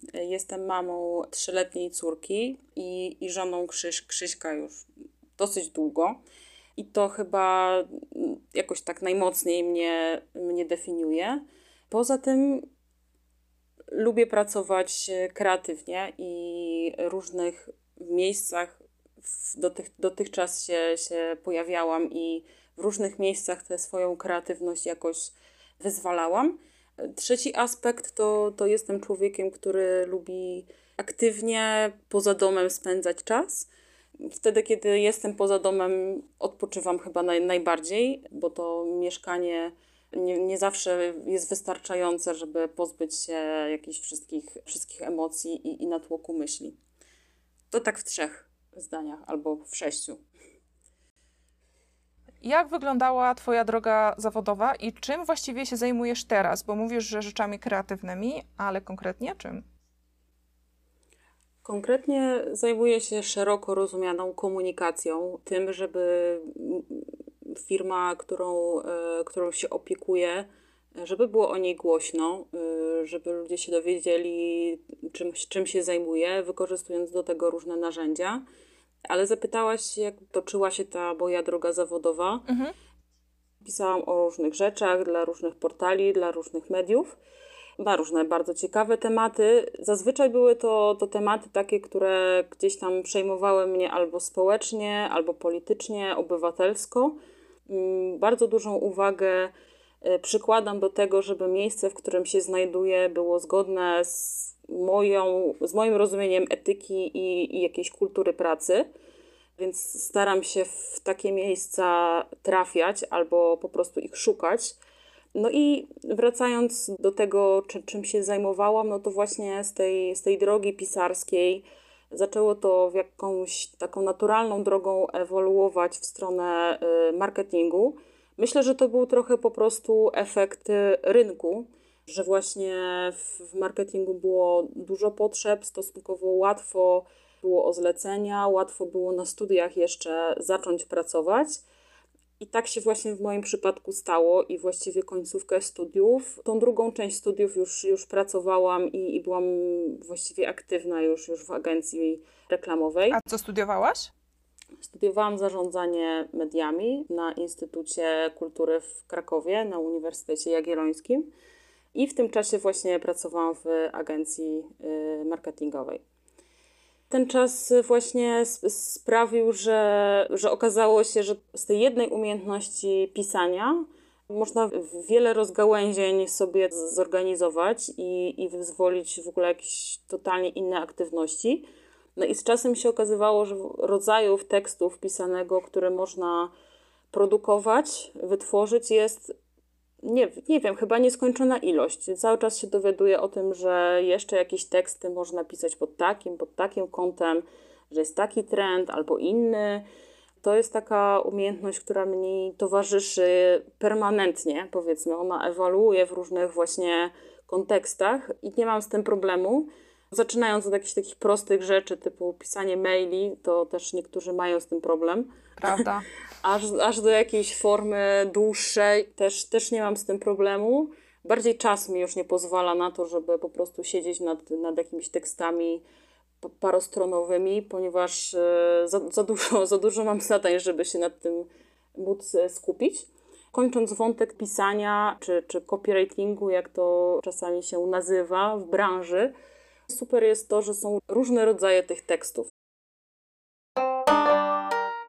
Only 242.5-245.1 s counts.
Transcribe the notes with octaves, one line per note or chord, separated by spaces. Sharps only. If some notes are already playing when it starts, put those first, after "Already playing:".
C4
G#3 D4 D#4 D#5
G3 D5
A#4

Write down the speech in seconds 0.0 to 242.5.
Jestem mamą trzyletniej córki i, i żoną Krzyś, Krzyśka już dosyć długo. I to chyba jakoś tak najmocniej mnie, mnie definiuje. Poza tym lubię pracować kreatywnie i różnych miejscach dotych, dotychczas się, się pojawiałam i w różnych miejscach tę swoją kreatywność jakoś wyzwalałam. Trzeci aspekt to, to jestem człowiekiem, który lubi aktywnie poza domem spędzać czas. Wtedy, kiedy jestem poza domem, odpoczywam chyba naj, najbardziej, bo to mieszkanie nie, nie zawsze jest wystarczające, żeby pozbyć się jakichś wszystkich, wszystkich emocji i, i natłoku myśli. To tak w trzech zdaniach albo w sześciu. Jak wyglądała Twoja droga zawodowa i czym właściwie się zajmujesz teraz? Bo mówisz, że rzeczami kreatywnymi, ale konkretnie czym? Konkretnie zajmuję się szeroko rozumianą komunikacją, tym, żeby firma, którą, e, którą się opiekuję, żeby było o niej głośno, e, żeby ludzie się dowiedzieli, czym, czym się zajmuję, wykorzystując do tego różne narzędzia. Ale zapytałaś, jak toczyła się ta moja droga zawodowa. Mhm. Pisałam o różnych rzeczach dla różnych portali, dla różnych mediów na różne bardzo ciekawe tematy. Zazwyczaj były to, to tematy takie, które gdzieś tam przejmowały mnie albo społecznie, albo politycznie, obywatelsko. Mm, bardzo dużą uwagę e, przykładam do tego, żeby miejsce, w którym się znajduję, było zgodne z, moją, z moim rozumieniem etyki i, i jakiejś kultury pracy. więc staram się w takie miejsca trafiać albo po prostu ich szukać. No i wracając do tego, czy, czym się zajmowałam, no to właśnie z tej, z tej drogi pisarskiej zaczęło to w jakąś taką naturalną drogą ewoluować w stronę y, marketingu. Myślę, że to był trochę po prostu efekt rynku, że właśnie w marketingu było dużo potrzeb, stosunkowo łatwo było o zlecenia, łatwo było na studiach jeszcze zacząć pracować. I tak się właśnie w moim przypadku stało i właściwie końcówkę studiów. Tą drugą część studiów już, już pracowałam i, i byłam właściwie aktywna już, już w agencji reklamowej. A co studiowałaś? Studiowałam zarządzanie mediami na Instytucie Kultury w Krakowie, na Uniwersytecie Jagiellońskim i w tym czasie właśnie pracowałam w agencji y, marketingowej. Ten czas właśnie sprawił, że, że okazało się, że z tej jednej umiejętności pisania można wiele rozgałęzień sobie zorganizować i, i wyzwolić w ogóle jakieś totalnie inne aktywności. No i z czasem się okazywało, że rodzajów tekstów pisanego, które można produkować, wytworzyć, jest nie, nie wiem, chyba nieskończona ilość. Cały czas się dowiaduję o tym, że jeszcze jakieś teksty można pisać pod takim, pod takim kątem, że jest taki trend albo inny. To jest taka umiejętność, która mi towarzyszy permanentnie, powiedzmy. Ona ewoluuje w różnych właśnie kontekstach i nie mam z tym problemu. Zaczynając od jakichś takich prostych rzeczy, typu pisanie maili, to też niektórzy mają z tym problem. Prawda. aż, aż do jakiejś formy dłuższej też, też nie mam z tym problemu. Bardziej czas mi już nie pozwala na to, żeby po prostu siedzieć nad, nad jakimiś tekstami parostronowymi, ponieważ e, za, za, dużo, za dużo mam zadań, żeby się nad tym móc e, skupić. Kończąc wątek pisania czy, czy copywritingu, jak to czasami się nazywa w branży, super jest to, że są różne rodzaje tych tekstów.